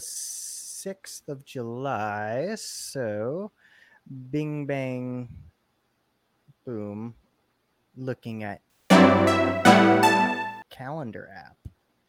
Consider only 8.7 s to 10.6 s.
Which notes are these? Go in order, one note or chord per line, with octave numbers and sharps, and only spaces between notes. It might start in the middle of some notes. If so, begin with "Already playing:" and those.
G2 F#3 C4 E4 D5
E5
A2 G3 B3 E4 F#5
A5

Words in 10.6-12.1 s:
calendar app.